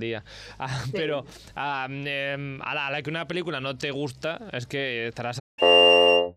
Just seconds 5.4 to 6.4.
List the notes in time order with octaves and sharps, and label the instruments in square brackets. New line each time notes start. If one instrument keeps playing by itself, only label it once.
[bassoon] F2 [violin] F7